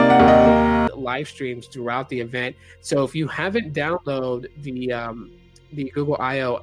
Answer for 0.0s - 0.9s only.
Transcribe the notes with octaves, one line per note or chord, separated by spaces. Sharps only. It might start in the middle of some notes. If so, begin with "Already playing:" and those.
Already playing: C3 A#3 D#4 D5
F#5
D#2
D#5
A#3